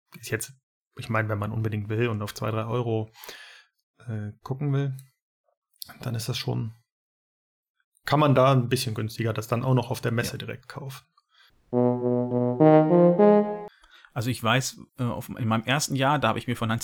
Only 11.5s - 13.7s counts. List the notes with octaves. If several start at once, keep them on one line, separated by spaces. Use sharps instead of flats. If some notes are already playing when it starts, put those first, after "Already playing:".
B2
B2
B2
D#3
F3
G#3